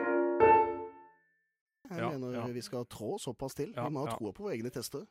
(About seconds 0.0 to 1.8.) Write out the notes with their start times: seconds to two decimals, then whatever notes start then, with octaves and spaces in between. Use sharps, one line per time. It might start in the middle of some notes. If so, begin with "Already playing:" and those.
Already playing: C#4 F4 A#4 D5
0.40 A4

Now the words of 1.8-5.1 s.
Jeg Ja, mener ja. vi skal trå såpass til. Ja, vi må ha ja. troa på våre egne tester.